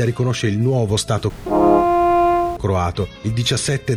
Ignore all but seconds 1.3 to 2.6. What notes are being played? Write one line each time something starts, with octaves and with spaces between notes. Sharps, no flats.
G#2 F3 G#3 D#4 F4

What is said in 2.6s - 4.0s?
croato. Il 17